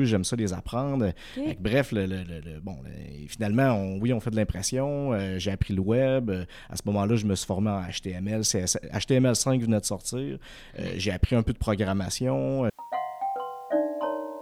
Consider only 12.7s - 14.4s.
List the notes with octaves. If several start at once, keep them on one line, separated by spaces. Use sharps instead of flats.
A#5
D#5 F5 F#5 C6
G5
B4 C6
D4 D#4 D5 E5
A#4 C#5 A5 A#5 C6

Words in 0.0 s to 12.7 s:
J'aime ça les apprendre. Bref, le, le- le- le- bon, le- finalement, on- oui, on fait de l'impression. euh, j'ai appris le web. Euh, à ce moment-là, je me suis formé en HTML. CSS HTML5 venait de sortir. Euh, j'ai appris un peu de programmation.